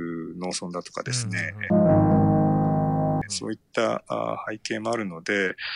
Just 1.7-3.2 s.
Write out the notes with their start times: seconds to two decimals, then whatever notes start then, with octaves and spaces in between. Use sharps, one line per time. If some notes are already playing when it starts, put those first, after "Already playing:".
Already playing: G#2 F3
1.85 G#1
2.11 G#1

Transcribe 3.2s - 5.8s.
えーそういったあー背景もあるので、